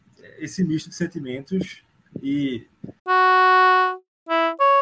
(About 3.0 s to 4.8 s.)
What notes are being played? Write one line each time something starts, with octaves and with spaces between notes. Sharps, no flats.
F#4
E4
C#5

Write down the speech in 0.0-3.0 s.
esse misto de sentimentos e